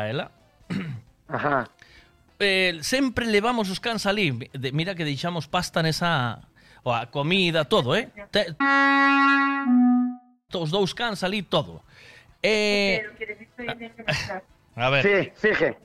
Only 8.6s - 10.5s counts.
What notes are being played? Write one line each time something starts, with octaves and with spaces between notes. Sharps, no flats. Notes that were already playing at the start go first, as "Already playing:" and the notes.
Already playing: C#4
B3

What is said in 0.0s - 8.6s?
a ela. Ajá. Eh, sempre levamos os cans ali. De, mira que deixamos pasta nesa o a comida, todo, eh? Te,